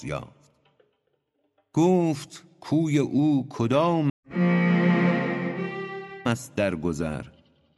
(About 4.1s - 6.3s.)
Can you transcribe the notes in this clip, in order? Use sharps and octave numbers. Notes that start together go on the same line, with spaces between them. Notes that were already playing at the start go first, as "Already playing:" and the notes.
C#3 F3 G#3 A#3 C4
G4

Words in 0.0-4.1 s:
یافت. گفت کوی او کدام